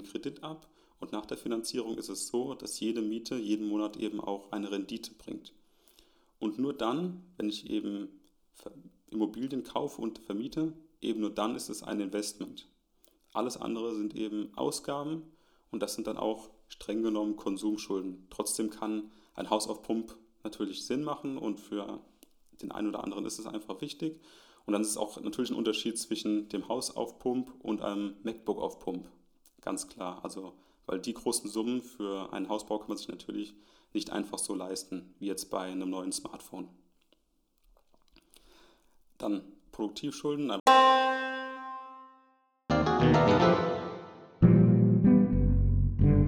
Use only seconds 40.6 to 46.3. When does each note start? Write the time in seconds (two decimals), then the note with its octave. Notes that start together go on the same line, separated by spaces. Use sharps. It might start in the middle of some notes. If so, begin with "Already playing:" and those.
40.67 C4
42.70 D#2 C4 D5 F5
42.86 F#4 G#4
43.00 D#2 B2 D#3
43.14 B3 D5 E5 F5 A5 A#5
43.27 G2 G#3 B3 D#4 F#5 A5
43.40 F3 E4 G4 A4 B4 C5
44.42 A#2 E3 F3 G3
45.04 G3 B3
45.33 F#1
45.99 F#1 G2 D3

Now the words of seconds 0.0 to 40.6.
Kredit ab und nach der Finanzierung ist es so, dass jede Miete jeden Monat eben auch eine Rendite bringt. Und nur dann, wenn ich eben Immobilien kaufe und vermiete, eben nur dann ist es ein Investment. Alles andere sind eben Ausgaben und das sind dann auch streng genommen Konsumschulden. Trotzdem kann ein Haus auf Pump natürlich Sinn machen und für den einen oder anderen ist es einfach wichtig. Und dann ist es auch natürlich ein Unterschied zwischen dem Haus auf Pump und einem MacBook auf Pump. Ganz klar. Also, weil die großen Summen für einen Hausbau kann man sich natürlich nicht einfach so leisten, wie jetzt bei einem neuen Smartphone. Dann Produktivschulden. Ein